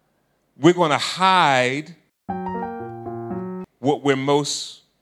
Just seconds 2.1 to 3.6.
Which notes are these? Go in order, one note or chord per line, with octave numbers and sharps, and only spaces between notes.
F#3 G5
A#5
A#3
G5
A#2
A#2
F#3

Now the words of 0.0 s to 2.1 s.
we're going to hide